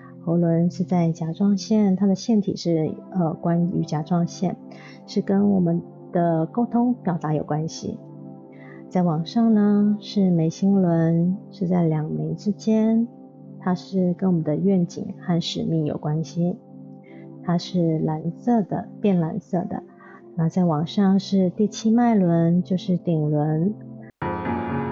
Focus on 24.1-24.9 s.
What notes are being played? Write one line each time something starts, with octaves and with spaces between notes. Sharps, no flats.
F2 G#2
F#2 A#2
A#2 C#3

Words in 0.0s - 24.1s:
喉轮是在甲状腺，它的腺体是呃关于甲状腺，是跟我们的沟通表达有关系。再往上呢是眉心轮，是在两眉之间，它是跟我们的愿景和使命有关系。它是蓝色的，变蓝色的。那再往上是第七脉轮，就是顶轮，